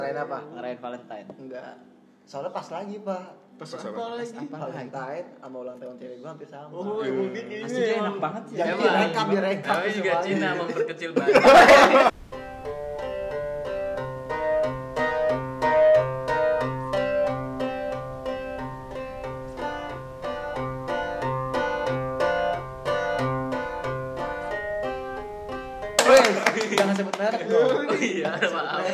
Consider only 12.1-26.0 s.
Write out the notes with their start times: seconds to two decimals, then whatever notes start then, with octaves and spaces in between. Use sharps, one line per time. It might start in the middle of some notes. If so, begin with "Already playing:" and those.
12.32 G3 C4
12.65 D3
12.99 G3 C4
13.31 D3
13.65 G3 C4
13.97 C3
14.30 D#3 B3 D#4
14.63 C3
14.96 D#3 B3 D#4
15.29 C3
15.62 D#3 B3 D#4
15.94 C3
16.28 D#3 B3 D#4
16.61 C3
16.93 G3 C4
17.27 C3
17.60 G3 C4
17.92 C3
18.26 G3 C4
18.59 C3
18.91 G3 C4
19.24 C3
19.57 F3 B3 D4
19.89 C3
20.22 F3 B3 D4
20.56 C3
20.88 F3 B3 D4
21.22 C3
21.54 F3 B3 D4
21.86 C3
22.20 F3 B3 D4
22.53 C3
22.86 F3 B3 D4
23.19 C3
23.52 F3 B3 D4
23.84 C3
24.17 F3 B3 D4
24.51 G#3
24.83 C4 G4
25.17 G#3
25.49 C4 G4
25.82 G#3